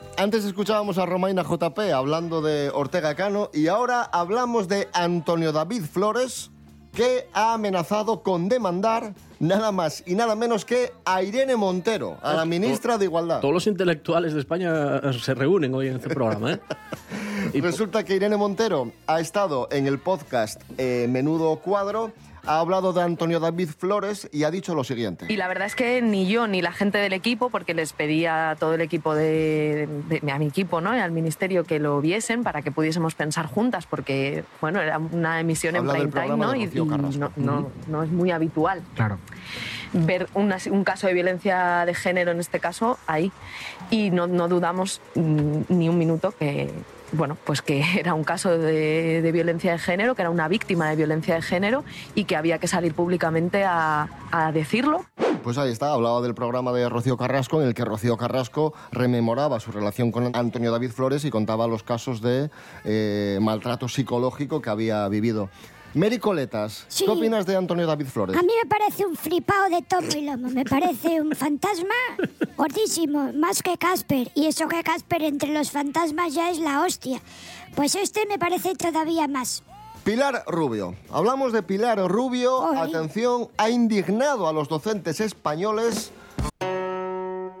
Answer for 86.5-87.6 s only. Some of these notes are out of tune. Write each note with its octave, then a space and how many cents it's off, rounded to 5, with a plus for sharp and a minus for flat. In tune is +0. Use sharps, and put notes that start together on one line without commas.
F#3 +10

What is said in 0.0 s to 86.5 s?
Antes escuchábamos a Romaina JP hablando de Ortega Cano y ahora hablamos de Antonio David Flores, que ha amenazado con demandar nada más y nada menos que a Irene Montero, a la ministra de Igualdad. Todos los intelectuales de España se reúnen hoy en este programa, ¿eh? Y resulta que Irene Montero ha estado en el podcast eh, Menudo Cuadro, ha hablado de Antonio David Flores y ha dicho lo siguiente. Y la verdad es que ni yo ni la gente del equipo, porque les pedía a todo el equipo de, de- a mi equipo, ¿no? Y al ministerio que lo viesen para que pudiésemos pensar juntas, porque bueno, era una emisión Habla en prime time, ¿no? Y, no, no- no es muy habitual Claro. ver una- un caso de violencia de género en este caso ahí. Y no, no dudamos mm, ni un minuto que, bueno, pues que era un caso de, violencia de género, que era una víctima de violencia de género y que había que salir públicamente a, a decirlo. Pues ahí está, hablaba del programa de Rocío Carrasco en el que Rocío Carrasco rememoraba su relación con Antonio David Flores y contaba los casos de eh, maltrato psicológico que había vivido. Mary Coletas, Sí. ¿qué opinas de Antonio David Flores? A mí me parece un flipado de topo y lomo. Me parece un fantasma gordísimo, más que Casper. Y eso que Casper entre los fantasmas ya es la hostia. Pues este me parece todavía más. Pilar Rubio. Hablamos de Pilar Rubio. Ay. Atención, ha indignado a los docentes españoles.